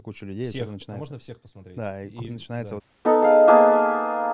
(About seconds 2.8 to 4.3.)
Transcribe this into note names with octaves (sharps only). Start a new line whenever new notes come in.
B3 D#4 A4
G#4 F5
A#3 B3 G#4 A5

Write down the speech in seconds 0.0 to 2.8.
куча людей, и Всех. А начинается. можно всех посмотреть. Да, и, И- начинается да.